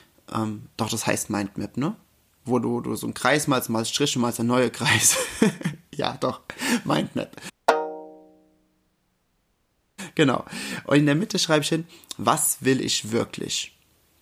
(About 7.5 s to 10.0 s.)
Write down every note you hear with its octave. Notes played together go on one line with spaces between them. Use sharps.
D#3 F#3 D#4